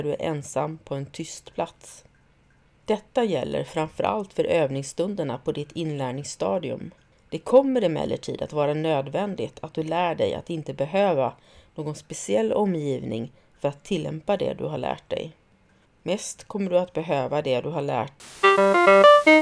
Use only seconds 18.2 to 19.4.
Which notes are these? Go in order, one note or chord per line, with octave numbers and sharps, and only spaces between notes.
G4
G3
F4
G3
D5
D#4